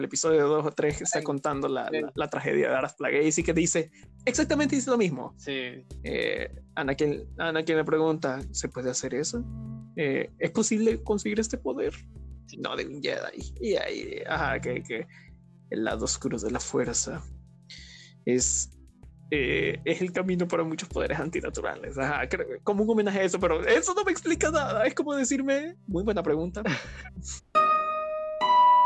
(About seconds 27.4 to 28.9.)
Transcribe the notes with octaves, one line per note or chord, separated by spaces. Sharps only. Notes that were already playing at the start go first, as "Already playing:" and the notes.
D#5
B5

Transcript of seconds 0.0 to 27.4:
episodio 2 o 3, está contando la, tragedia de Aras Plagueis y que dice exactamente dice lo mismo. Sí. Eh, Ana, quien, Ana quien le pregunta, ¿se puede hacer eso? Eh, ¿Es posible conseguir este poder? No, de un Jedi. Y ahí, ajá, que, que el lado oscuro de la fuerza es eh, es el camino para muchos poderes antinaturales. Como un homenaje a eso, pero eso no me explica nada. Es como decirme, muy buena pregunta.